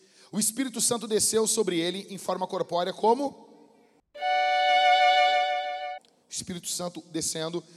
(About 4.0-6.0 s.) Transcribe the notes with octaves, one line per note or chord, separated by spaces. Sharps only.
D5 F#5